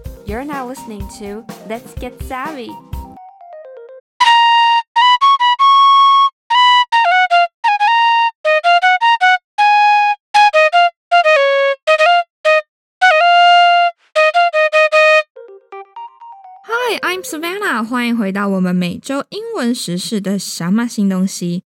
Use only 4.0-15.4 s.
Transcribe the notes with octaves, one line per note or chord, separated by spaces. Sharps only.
B5
A#5
A#5
B5
C#6
B5
C#6
A#5
B5
A#5
F5
F#5
F5
A#5
G#5
G#5
A#5
D#5
F5
F#5
A#5
F#5
G#5
G#5
D#5
F5
F5
D#5
C#5
D#5
D#5
F5
D#5
F#5
D#5
F5
D#5
F5
D#5
D#5
D#5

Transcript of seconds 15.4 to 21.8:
Hi, I'm Savannah. 欢迎回到我们每周英文时事的什么新东西。